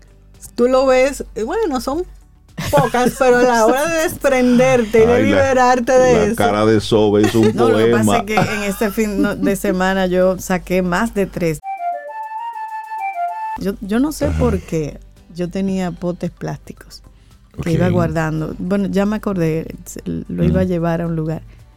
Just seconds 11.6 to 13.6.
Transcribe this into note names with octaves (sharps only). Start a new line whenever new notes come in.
G5
F5
D5
A5
A5
A#5
A5
A5
A5
G5
F5
A5